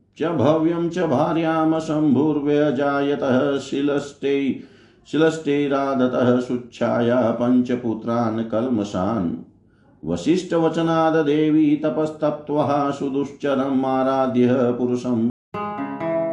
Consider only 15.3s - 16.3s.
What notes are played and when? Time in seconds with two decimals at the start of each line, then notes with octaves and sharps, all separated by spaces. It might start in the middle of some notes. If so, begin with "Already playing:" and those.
15.54 G#3
15.78 C#3
16.00 E3